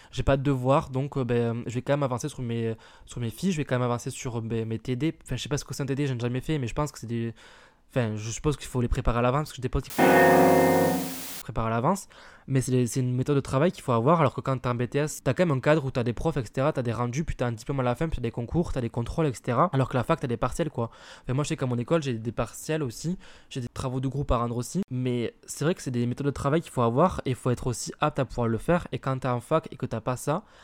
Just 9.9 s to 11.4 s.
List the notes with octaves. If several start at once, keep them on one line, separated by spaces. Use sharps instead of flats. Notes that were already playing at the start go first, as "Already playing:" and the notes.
F#2 E3 F#3 A#3 C4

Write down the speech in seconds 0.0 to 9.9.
j'ai pas de devoir, donc ben, je vais quand même avancer sur mes, sur mes fiches, je vais quand même avancer sur ben, mes TD. Enfin, je sais pas ce que c'est un TD, je jamais fait, mais je pense que c'est des Enfin, je suppose qu'il faut les préparer à l'avance, parce que j'ai des potes qui